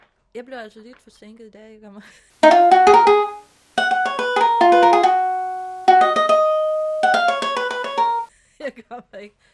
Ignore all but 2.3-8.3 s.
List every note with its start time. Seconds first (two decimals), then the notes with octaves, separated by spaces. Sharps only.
2.43 D#4
2.51 F4
2.71 F#4
2.87 G#4
2.94 A#4
3.07 G#4
3.78 F#5
3.91 F#5
4.06 C#5
4.19 B4
4.36 G#4
4.41 A#4
4.61 F4
4.72 B4
4.83 A#4
4.93 G#4
5.03 F#4
5.88 F#4
6.01 D#5
6.16 D#5
6.29 D#5
7.03 F#5
7.14 F5
7.28 C#5
7.42 C#5
7.57 B4
7.71 B4
7.84 C#5
7.98 A#4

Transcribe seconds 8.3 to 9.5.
jeg kommer ikke.